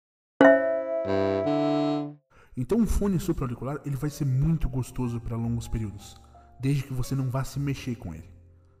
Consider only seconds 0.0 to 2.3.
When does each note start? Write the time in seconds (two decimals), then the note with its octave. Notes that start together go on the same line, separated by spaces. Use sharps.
0.41 C#4 E4 C5 E5
1.06 G2
1.46 D3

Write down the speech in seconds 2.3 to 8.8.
Então, um fone supraauricular ele vai ser muito gostoso para longos períodos, desde que você não vá se mexer com ele.